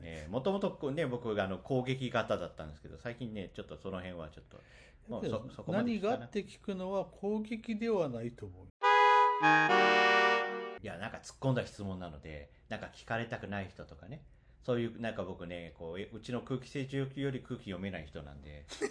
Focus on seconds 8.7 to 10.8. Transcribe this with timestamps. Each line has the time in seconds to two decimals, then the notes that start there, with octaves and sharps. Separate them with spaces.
8.84 G#4 B4
9.43 D#3 G#5
9.69 G3 A#3 F#4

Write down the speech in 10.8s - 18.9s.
いや、なんか突っ込んだ質問なので、なんか聞かれたくない人とかね、そういう、なんか僕ね、こう、えうちの空気清浄機より空気読めない人なんで、